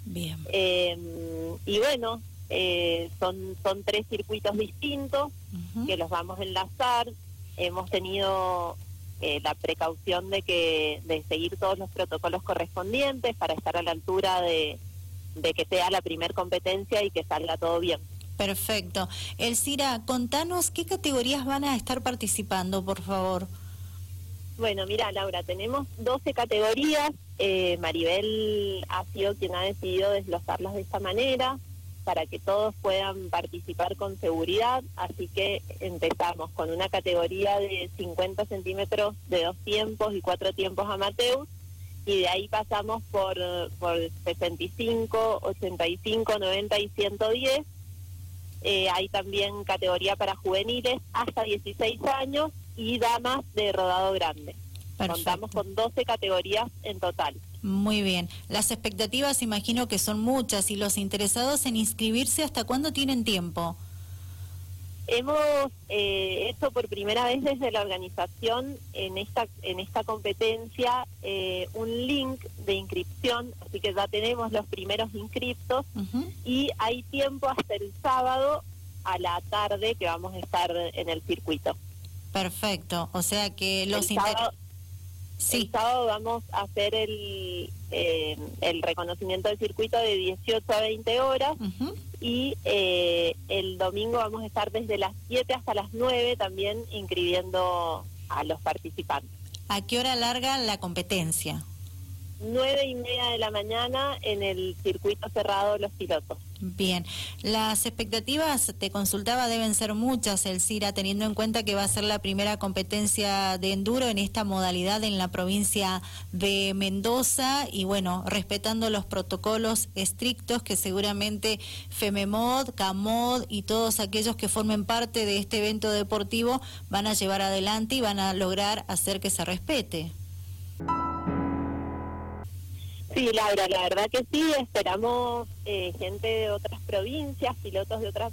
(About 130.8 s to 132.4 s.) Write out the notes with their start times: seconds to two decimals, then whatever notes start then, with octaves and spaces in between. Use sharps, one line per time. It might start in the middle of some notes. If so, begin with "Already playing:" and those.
Already playing: E1 E2 C#3 E3
130.88 B5 E6
131.27 E1 E2 C#3 E3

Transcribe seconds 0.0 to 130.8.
Bien. Eh, y bueno, son, son tres circuitos distintos que los vamos a enlazar. Hemos tenido la precaución de que de seguir todos los protocolos correspondientes para estar a la altura de, de que sea la primer competencia y que salga todo bien. Perfecto. Elcira, contanos qué categorías van a estar participando, por favor. Bueno, mira, Laura, tenemos 12 categorías. Eh, Maribel ha sido quien ha decidido desglosarlas de esta manera para que todos puedan participar con seguridad. Así que empezamos con una categoría de 50 centímetros de dos tiempos y cuatro tiempos amateur. Y de ahí pasamos por, por 65, 85, 90 y 110 eh, hay también categoría para juveniles hasta 16 años y damas de rodado grande. Contamos con 12 categorías en total. Muy bien. Las expectativas imagino que son muchas y los interesados en inscribirse, ¿hasta cuándo tienen tiempo? Hemos eh, hecho por primera vez desde la organización en esta en esta competencia eh, un link de inscripción, así que ya tenemos los primeros inscriptos y hay tiempo hasta el sábado a la tarde que vamos a estar en el circuito. Perfecto, o sea que los Sí. El sábado vamos a hacer el, eh, el reconocimiento del circuito de 18 a 20 horas y eh, el domingo vamos a estar desde las 7 hasta las 9 también inscribiendo a los participantes. ¿A qué hora larga la competencia? nueve y media de la mañana en el circuito cerrado de los pilotos. Bien, las expectativas, te consultaba, deben ser muchas, el CIRA, teniendo en cuenta que va a ser la primera competencia de enduro en esta modalidad en la provincia de Mendoza. Y bueno, respetando los protocolos estrictos que seguramente FEMEMOD, CAMOD y todos aquellos que formen parte de este evento deportivo van a llevar adelante y van a lograr hacer que se respete.